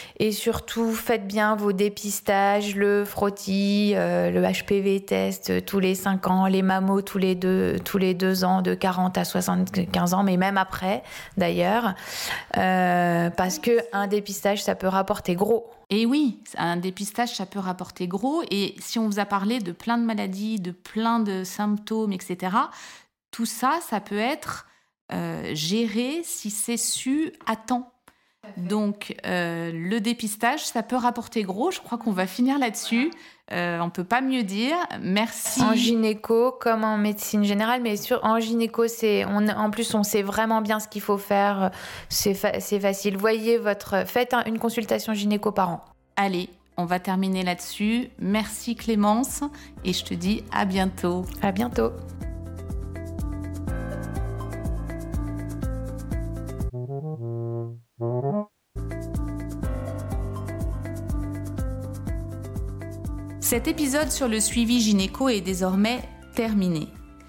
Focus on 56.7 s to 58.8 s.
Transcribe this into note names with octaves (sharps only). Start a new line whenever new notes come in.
B2
C#3
D#3
A#2
A#2
B2
C#3
G#3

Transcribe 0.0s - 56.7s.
et surtout faites bien vos dépistages, le frottis, le HPV test tous les 5 ans, les tous les deux, tous les deux ans, de 40 à 75 ans, mais même après d'ailleurs, euh, parce que un dépistage, ça peut rapporter gros. Et oui, un dépistage, ça peut rapporter gros. Et si on vous a parlé de plein de maladies, de plein de symptômes, etc., tout ça, ça peut être euh, géré si c'est su à temps. Donc, euh, le dépistage, ça peut rapporter gros. Je crois qu'on va finir là-dessus. Euh, on peut pas mieux dire. Merci. En gynéco, comme en médecine générale, mais sur, en gynéco, c'est, on, en plus, on sait vraiment bien ce qu'il faut faire. C'est, facile. Voyez votre, faites une consultation gynéco par an. Allez, on va terminer là-dessus. Merci Clémence et je te dis à bientôt. À bientôt.